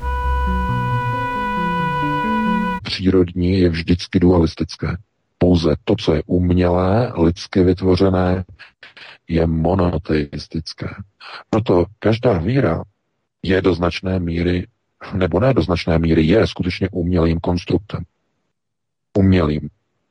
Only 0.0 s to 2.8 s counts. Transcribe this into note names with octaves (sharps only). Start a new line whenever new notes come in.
C2 B4
C2
F#3
B2
A#2
C4
G#3
F3
D3
D4
A3
F#3